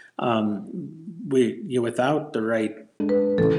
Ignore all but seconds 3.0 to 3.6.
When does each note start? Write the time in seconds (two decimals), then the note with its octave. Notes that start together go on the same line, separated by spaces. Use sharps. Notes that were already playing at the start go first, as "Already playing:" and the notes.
Already playing: G#3 D4 A4
3.09 B4
3.38 C#3 E3 A4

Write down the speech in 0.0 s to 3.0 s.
um, we you without the right